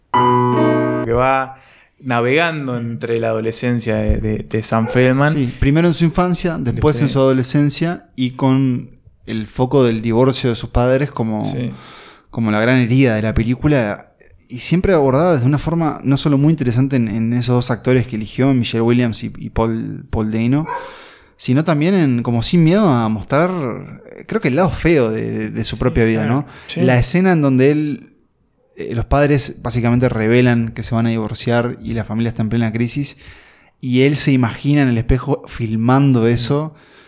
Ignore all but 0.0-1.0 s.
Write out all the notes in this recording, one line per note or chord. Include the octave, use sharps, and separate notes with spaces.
B2 B5
A3 D#4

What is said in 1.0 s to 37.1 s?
que va navegando entre la adolescencia de, de- de Sam Feldman. Sí, primero en su infancia, después Sí. en su adolescencia y con el foco del divorcio de sus padres como, Sí. como la gran herida de la película y siempre abordada de una forma no solo muy interesante en, en esos dos actores que eligió, Michelle Williams y, y Paul, Paul Dano, sino también en como sin miedo a mostrar, eh, creo que el lado feo de, de su propia vida, claro. ¿no? La escena en donde él eh, los padres básicamente revelan que se van a divorciar y la familia está en plena crisis y él se imagina en el espejo filmando eso.